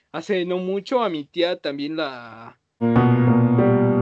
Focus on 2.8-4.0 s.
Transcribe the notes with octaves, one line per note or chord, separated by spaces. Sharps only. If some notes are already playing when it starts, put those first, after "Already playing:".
Already playing: A#2 A#3
B2 B3
A#2 A#3
G3